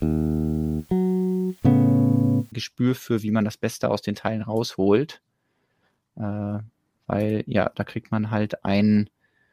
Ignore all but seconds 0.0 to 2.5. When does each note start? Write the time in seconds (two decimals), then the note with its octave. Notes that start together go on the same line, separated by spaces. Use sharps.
0.02 D#2
0.91 F#3
1.64 A2 C#3 B3